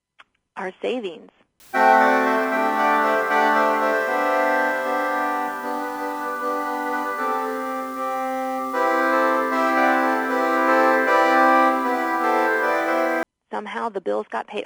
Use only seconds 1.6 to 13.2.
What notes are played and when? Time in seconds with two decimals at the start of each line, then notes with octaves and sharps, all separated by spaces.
1.73 A3 C4 F#4 E5 G5
2.00 D5 F#5
2.25 C5 E5
2.52 A3 D4 G4 E5 G5
2.78 D5 F#5
3.03 C5 E5
3.29 A3 D4 G4 D5 F#5
3.55 C5 E5
3.81 C5 E5
4.07 B3 D4 G4
4.85 B3 D4 G4
5.63 B3 D4 G4
5.81 B4
6.01 B4
6.20 B4
6.40 B3 D4 G4 B4
6.66 B4
6.92 B4
7.18 C4 G4 A4
7.96 C4 G4
8.73 C4 E4 G4 B4
9.12 A4 C5
9.51 C4 E4 G4 C5 E5
9.76 D5 F#5
10.02 A4
10.29 C4 E4 G4 B4
10.67 A4 C5
11.06 C4 E4 G4 B4 D5
11.84 B3 E4 G4 B4
12.23 A4 C5
12.51 C5
12.61 B3 E4 G4 B4 D5
12.88 C5 E5